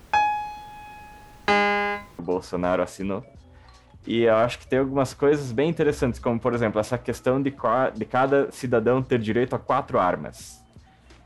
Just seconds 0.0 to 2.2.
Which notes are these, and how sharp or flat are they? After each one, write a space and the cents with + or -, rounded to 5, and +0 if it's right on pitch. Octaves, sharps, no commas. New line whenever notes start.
G#5 +15
G#3 -30